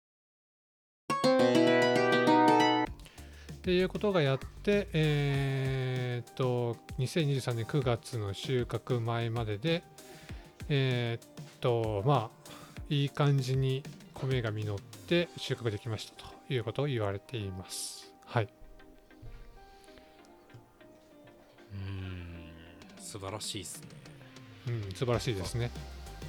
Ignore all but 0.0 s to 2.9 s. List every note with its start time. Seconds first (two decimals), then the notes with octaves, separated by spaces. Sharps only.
1.10 C#5
1.24 C4
1.39 B2
1.55 E4
1.67 B4
1.82 B5
1.96 G4
2.12 B3
2.27 D#4
2.48 A4
2.60 B5